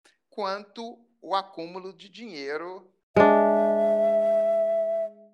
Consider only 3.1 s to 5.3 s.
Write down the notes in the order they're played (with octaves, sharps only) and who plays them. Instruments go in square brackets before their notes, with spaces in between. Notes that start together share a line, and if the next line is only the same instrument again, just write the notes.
[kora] G#3 D4 [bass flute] E5